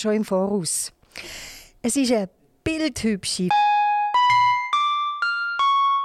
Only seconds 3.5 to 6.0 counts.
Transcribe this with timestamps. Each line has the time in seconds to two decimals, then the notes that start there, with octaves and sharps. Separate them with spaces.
3.51 G#5
4.14 B5
4.30 C7
4.73 D6
5.22 F6
5.59 C#6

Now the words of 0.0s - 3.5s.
schon im Voraus. Es ist eine bildhübsche